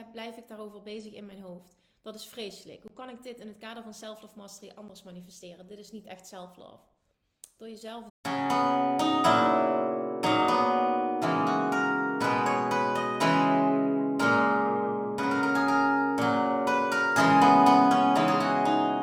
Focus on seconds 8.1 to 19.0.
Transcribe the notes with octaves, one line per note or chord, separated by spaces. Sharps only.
C#3 F#3 C#4
B3
D#4
A#2 F#3 E4
A#2 F#3 D#4
B3
C#3 E3 G#3 A#3
F#4
A#4
B2 G#3 B4
C#5
B4
D#5
C#3 E3 G#3 B4
A#2 G#3 A#4
C#3 F#3 B4
A#4
A#4
G#4
A#4
A#2 F#3
B4
A#4
C#3 E3 G#3 G#4
B3
B3
C#4
C#3 E3 G#3 D#4
G#4
F#4
D#4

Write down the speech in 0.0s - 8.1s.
heb, blijf ik daarover bezig in mijn hoofd. Dat is vreselijk. Hoe kan ik dit in het kader van self-love mastery anders manifesteren? Dit is niet echt self-love. Door jezelf